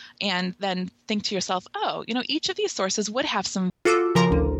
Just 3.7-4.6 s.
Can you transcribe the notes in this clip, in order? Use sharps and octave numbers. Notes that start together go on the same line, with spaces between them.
F4 F#4 A4 D6 E6
C#3 F3 A#4 A#5 C6 D6
A1 D2